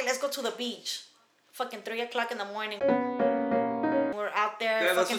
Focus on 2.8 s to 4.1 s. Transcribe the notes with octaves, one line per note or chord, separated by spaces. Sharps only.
C#4
B3
A#3 C#4
A#3 C#4
D#4
C#4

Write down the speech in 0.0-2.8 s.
it, let's go to the beach. Fucking three o'clock in the morning,